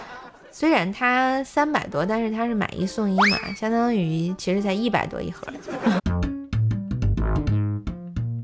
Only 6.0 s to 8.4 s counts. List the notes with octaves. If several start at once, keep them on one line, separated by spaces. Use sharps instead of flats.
F2
C#4
A2
G3
B2
G1
G#1
D3
G#2
F3
A#2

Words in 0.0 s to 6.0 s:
虽然它三百多，但是它是买一送一嘛，相当于其实才一百多一盒，